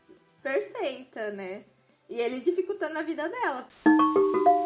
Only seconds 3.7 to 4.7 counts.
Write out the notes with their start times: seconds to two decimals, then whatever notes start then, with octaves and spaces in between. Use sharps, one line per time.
3.86 D#4
3.99 C#6
4.16 G4
4.34 F#4
4.46 F5